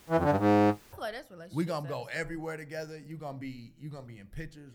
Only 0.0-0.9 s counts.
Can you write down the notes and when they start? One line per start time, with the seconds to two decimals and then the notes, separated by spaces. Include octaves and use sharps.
0.10 E3
0.17 F2
0.24 D3
0.30 G2
0.37 G#2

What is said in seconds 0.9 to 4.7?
feel like that's relationship. We gonna go everywhere together. You gonna be you gonna be in pictures.